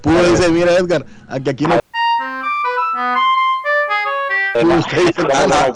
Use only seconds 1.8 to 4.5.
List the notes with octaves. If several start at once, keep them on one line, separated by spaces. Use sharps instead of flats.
A#5
C4
D6
B4
E6
B3
C6
C6
D5
G#4
C#5
G4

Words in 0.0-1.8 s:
pudo, dice, mira Edgar, aquí, aquí no